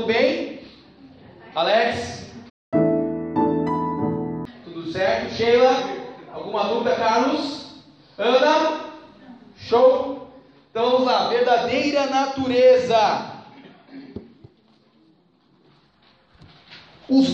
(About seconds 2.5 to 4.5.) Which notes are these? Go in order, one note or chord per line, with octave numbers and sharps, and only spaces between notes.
E2 E3 A3 D4 E5
E2 E3 A3 D4 A5
B5
E2 B2 A3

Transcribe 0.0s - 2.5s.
bem? Alex?